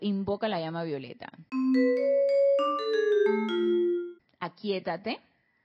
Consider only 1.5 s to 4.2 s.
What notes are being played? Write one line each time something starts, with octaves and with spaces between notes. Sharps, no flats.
C4
B4
C#5
C#5
D4
A4
G#4
G4
A3
F4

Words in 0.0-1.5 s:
Invoca la llama violeta.